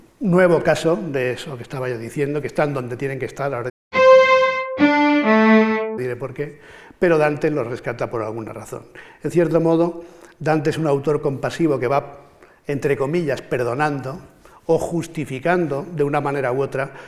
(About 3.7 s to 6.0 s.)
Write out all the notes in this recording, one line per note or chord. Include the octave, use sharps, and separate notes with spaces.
C5
D4
A3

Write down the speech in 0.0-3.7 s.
nuevo caso de eso que estaba yo diciendo, que están donde tienen que estar, ahora